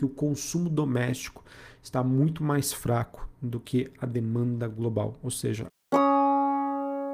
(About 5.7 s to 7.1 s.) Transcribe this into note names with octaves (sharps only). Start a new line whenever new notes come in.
C#4 C#5 D#6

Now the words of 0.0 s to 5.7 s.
o consumo doméstico está muito mais fraco do que a demanda global. Ou seja,